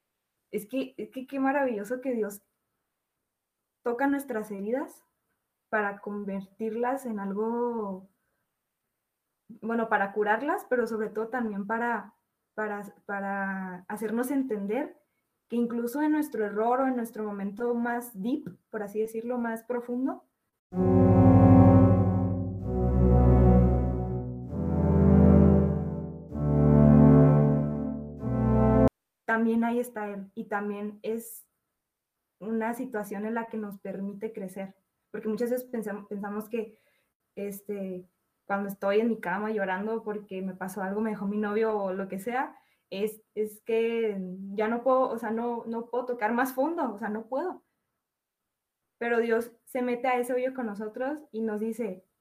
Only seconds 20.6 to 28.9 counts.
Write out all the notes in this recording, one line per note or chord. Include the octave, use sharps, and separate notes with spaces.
A1 G2 F#3 C4
C2 B2 F#3 B3
E2 D3 G3
D2 D3 A3 C4
B1 B2 A3 C4